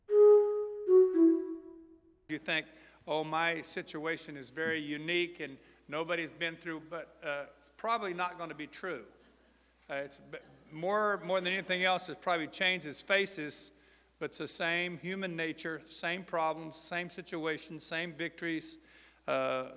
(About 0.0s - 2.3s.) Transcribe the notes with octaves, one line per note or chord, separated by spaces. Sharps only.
G#4
F#4
E4